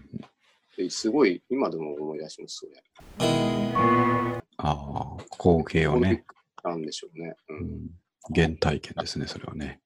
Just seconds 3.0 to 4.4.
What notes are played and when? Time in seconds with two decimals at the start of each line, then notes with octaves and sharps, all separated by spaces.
3.20 B2 D#3 G#3 E4
3.75 A#2 B3 C#6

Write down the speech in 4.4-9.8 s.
ああ。光景をね。なんでしょうね。う。うんん。原体験ですね、それはね。